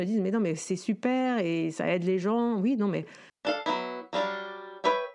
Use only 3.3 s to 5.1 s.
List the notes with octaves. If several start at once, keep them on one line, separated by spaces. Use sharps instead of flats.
D4 A4 F5
F#3 B3 E4
F#3 G3 D4 F5
B4 C#5 E5 G5